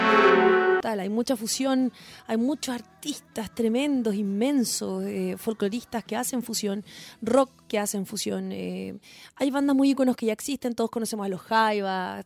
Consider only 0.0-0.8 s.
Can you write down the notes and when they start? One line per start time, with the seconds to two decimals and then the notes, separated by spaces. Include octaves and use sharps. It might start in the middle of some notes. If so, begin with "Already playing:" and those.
Already playing: F#3 A3 C4
0.09 G#4
0.16 G4
0.24 F#4